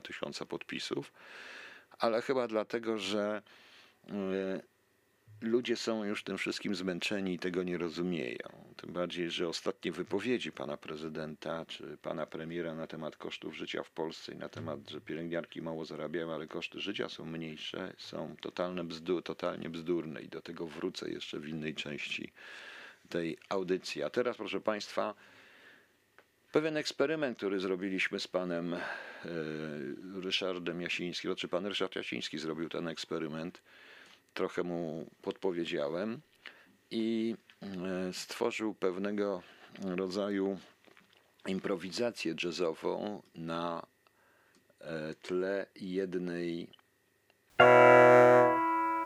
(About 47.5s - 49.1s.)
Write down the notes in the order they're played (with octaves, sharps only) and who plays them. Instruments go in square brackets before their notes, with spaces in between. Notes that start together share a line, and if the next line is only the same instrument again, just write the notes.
[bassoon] B2 [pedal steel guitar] E4 C#5 F5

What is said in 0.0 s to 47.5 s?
tysiąca podpisów ale chyba dlatego, że e, ludzie są już tym wszystkim zmęczeni i tego nie rozumieją. Tym bardziej, że ostatnie wypowiedzi pana prezydenta czy pana premiera na temat kosztów życia w Polsce i na temat, że pielęgniarki mało zarabiają, ale koszty życia są mniejsze, są totalne bzdur, totalnie bzdurne i do tego wrócę jeszcze w innej części tej audycji. A teraz, proszę państwa, Pewien eksperyment, który zrobiliśmy z panem e, Ryszardem Jasińskim, czy znaczy pan Ryszard Jasiński zrobił ten eksperyment, trochę mu podpowiedziałem i e, stworzył pewnego rodzaju improwizację jazzową na e, tle jednej,